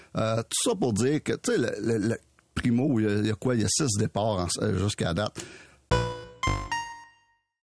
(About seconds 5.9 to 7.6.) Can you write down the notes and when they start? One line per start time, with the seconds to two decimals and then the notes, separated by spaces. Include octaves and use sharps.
5.91 A#1 B4
6.43 G1 C6
6.72 A#5